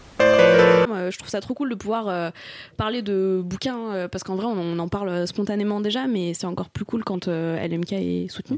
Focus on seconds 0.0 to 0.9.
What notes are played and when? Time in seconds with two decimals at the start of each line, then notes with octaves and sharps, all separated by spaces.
0.19 A2 C5 D5
0.34 D5
0.39 F3 B4 C#5
0.54 A#4
0.59 F3 A4 B4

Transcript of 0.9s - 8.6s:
Moi, je trouve ça trop cool de pouvoir euh, parler de bouquins euh, parce qu'en vrai, on, on en parle spontanément déjà, mais c'est encore plus cool quand euh, LMK est Un soutenu.